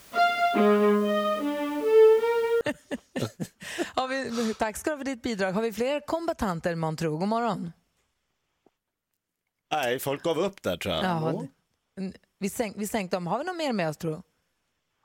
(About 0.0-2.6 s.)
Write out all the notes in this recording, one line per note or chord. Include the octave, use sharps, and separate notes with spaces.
F5
G#3
D#5
D4
A4
A#4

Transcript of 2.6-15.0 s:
Har vi, tack ska du ha för ditt bidrag. Har vi fler kombatanter man tror? God morgon. Nej, folk gav upp där tror jag. Ja, vi, sänk, vi sänkte dem. Har vi något mer med oss tror?